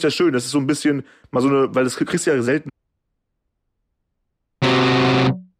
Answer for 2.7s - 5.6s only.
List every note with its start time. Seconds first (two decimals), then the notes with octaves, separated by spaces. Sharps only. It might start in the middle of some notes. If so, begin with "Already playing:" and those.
4.63 C3 F#3